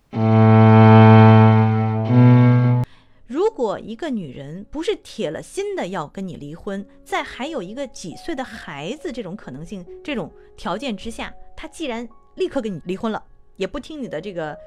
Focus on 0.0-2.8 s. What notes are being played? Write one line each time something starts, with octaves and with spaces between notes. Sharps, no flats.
A2
B2